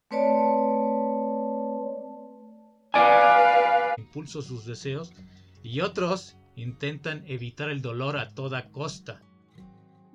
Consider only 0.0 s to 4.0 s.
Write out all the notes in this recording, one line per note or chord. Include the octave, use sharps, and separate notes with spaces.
A3 C4 B4 C#5 D5 A5
B4 D5 F5 G#5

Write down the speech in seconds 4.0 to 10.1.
impulsos, sus deseos, y otros intentan evitar el dolor a toda costa,